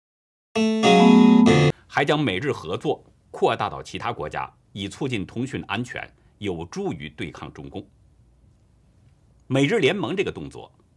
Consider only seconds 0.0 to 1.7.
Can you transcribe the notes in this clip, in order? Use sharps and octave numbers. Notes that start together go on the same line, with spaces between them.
A3
F#3 G#3 C#4 F5
A3 B3
F2 B2 D3